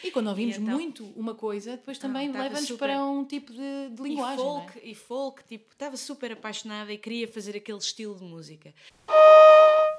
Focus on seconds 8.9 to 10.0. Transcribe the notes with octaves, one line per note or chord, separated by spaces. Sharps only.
D#5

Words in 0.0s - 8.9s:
E quando ouvimos então- muito uma coisa, depois também estava leva-nos super- para um tipo de, de linguagem. e é? folk, e folk, tipo, estava super apaixonada e queria fazer aquele estilo de música.